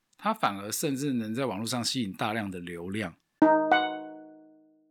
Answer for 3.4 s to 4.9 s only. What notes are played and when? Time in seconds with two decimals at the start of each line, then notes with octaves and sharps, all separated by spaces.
3.42 D#4
3.72 F#5